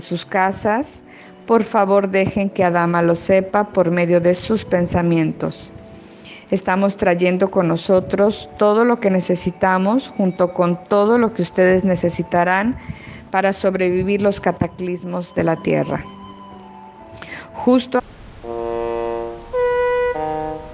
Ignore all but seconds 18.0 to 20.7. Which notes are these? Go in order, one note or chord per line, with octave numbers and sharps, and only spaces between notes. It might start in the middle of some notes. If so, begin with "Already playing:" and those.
A#2
B4
D#3